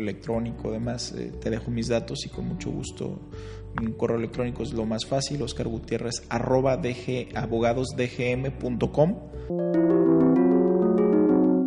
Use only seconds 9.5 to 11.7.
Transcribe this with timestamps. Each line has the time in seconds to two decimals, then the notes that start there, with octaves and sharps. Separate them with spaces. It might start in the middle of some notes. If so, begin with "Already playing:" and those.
Already playing: F3
9.59 D5
9.74 E4
9.90 G4
10.06 E3 C4
10.20 C4
10.36 F#3 F4
10.51 G#4
10.68 F4
10.82 A3
10.98 G#4
11.13 D#4
11.28 F#3 C4
11.44 C4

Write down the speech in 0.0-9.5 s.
electrónico, además eh, te dejo mis datos y con mucho gusto un correo electrónico es lo más fácil, Oscar Gutiérrez arroba dg, abogadosdgm.com